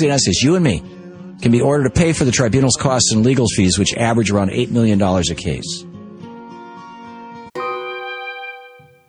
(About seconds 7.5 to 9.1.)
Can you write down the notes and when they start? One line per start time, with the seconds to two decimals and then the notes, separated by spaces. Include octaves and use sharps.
7.55 F#4 B4 G5 C6 D#6